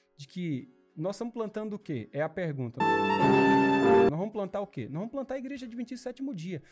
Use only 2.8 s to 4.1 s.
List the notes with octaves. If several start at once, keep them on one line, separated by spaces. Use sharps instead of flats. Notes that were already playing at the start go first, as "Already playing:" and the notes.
Already playing: G2 E3 A3 A5
A#5
C#2 C#3 G3 C#4 A5
A2 G3 A#3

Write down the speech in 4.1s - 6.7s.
Nós vamos plantar o quê? Nós vamos plantar a igreja adventista sétimo dia.